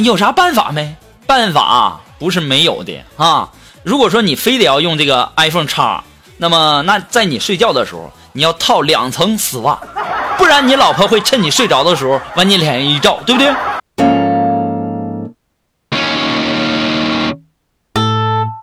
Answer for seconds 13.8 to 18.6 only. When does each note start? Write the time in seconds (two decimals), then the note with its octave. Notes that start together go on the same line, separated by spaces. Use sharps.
13.98 G#2 F3 A#3 C#4 A4 F5
15.92 D#2 C#4
17.96 A2 A4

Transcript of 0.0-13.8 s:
你有啥办法没？办法不是没有的啊。如果说你非得要用这个 iPhone 叉。那么，那在你睡觉的时候，你要套两层丝袜，不然你老婆会趁你睡着的时候往你脸上一照，对不对？